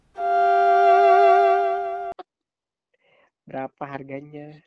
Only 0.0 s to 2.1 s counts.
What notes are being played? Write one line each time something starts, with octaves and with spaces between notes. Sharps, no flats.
G4 F5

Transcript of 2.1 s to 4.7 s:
Berapa harganya?